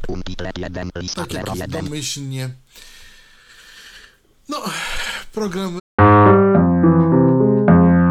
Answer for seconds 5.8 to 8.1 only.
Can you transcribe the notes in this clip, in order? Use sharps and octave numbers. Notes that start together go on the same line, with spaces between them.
G#2
G3
F2
E3
C3
G#3
F2